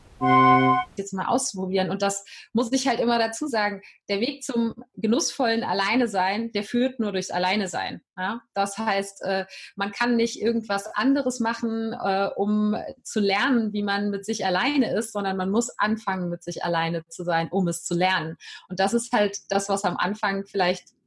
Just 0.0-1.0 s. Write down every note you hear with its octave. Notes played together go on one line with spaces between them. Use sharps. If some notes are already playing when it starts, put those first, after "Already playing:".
C3 F#5 C6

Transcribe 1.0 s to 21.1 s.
jetzt mal auszuprobieren, und das muss ich halt immer dazu sagen, der Weg zum genussvollen Alleine sein, der führt nur durchs Alleine sein. Ja? Das heißt, äh, man kann nicht irgendwas anderes machen, äh, um zu lernen, wie man mit sich alleine ist, sondern man muss anfangen, mit sich alleine zu sein, um es zu lernen. Und das ist halt das, was am Anfang vielleicht